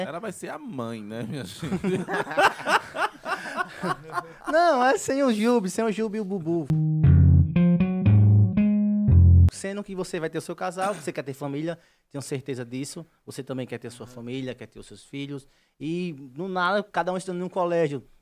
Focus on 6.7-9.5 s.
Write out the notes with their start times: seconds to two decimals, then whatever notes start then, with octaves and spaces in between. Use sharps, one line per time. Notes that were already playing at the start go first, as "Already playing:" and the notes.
Already playing: D#3
7.04 F2 C#3
7.56 F3
7.80 F#3
8.06 G#2 F#3
8.57 G#3
9.08 F2 C3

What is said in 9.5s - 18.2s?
Sendo que você vai ter o seu casal, você quer ter família, tenho certeza disso. Você também quer ter sua família, quer ter os seus filhos. E no nada, cada um estudando em um colégio.